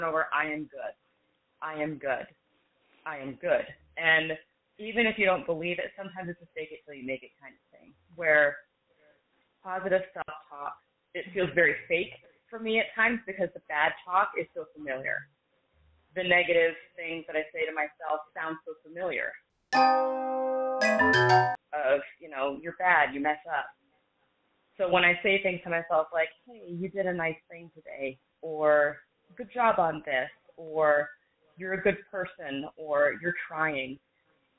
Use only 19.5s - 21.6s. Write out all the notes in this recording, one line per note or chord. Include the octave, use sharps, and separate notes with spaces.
C4 D#4 C5 G5 G#5 A6
A3 D#5 G#6 B6 D#7
F2 B5 A6
B2 G6 G#6 G7
F#5 A#5 G6